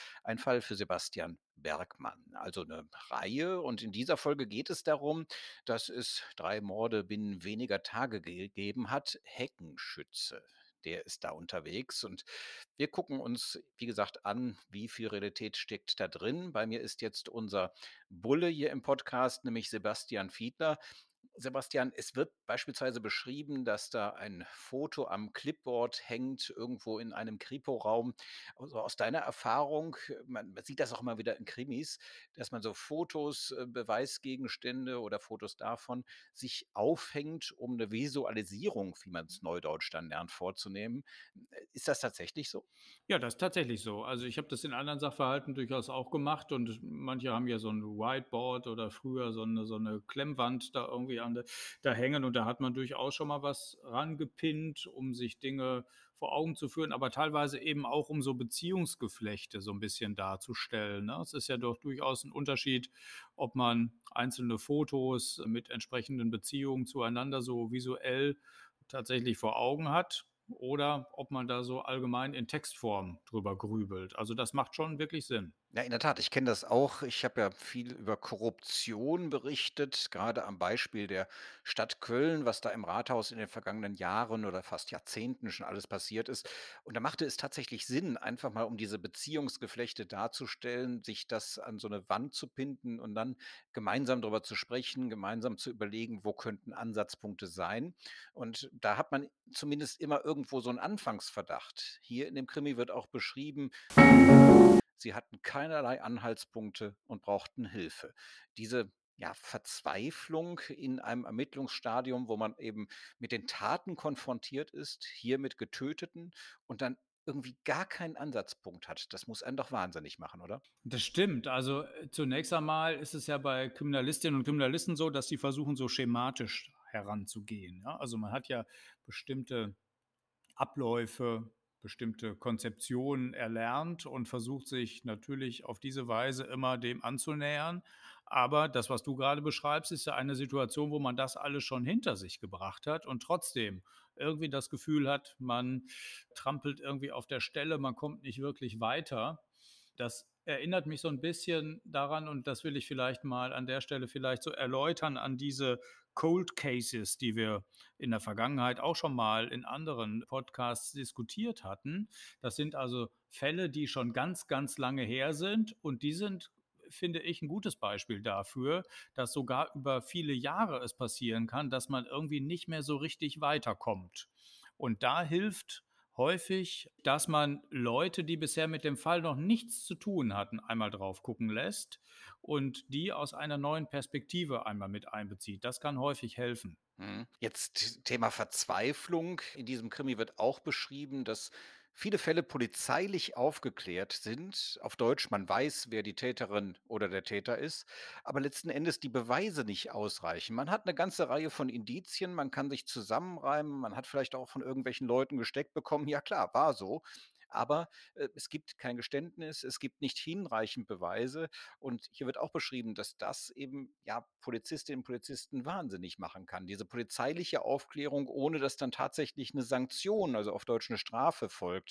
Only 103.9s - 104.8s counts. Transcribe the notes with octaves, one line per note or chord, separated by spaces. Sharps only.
E2 C#4 E6 A#6 C#7
F2
C#3 A#3 C#4
F#3 G#3 D4 F4 F#4